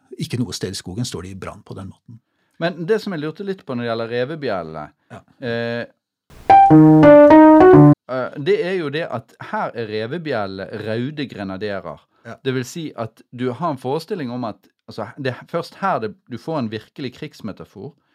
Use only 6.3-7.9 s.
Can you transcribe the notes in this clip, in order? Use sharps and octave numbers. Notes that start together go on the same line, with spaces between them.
G5
D#3
D4
D#4
F#4
D3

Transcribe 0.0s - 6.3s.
ikke noe sted i skogen står de i brann på den måten. Men det som jeg lurte litt på når det gjelder revebjellene, ja. eh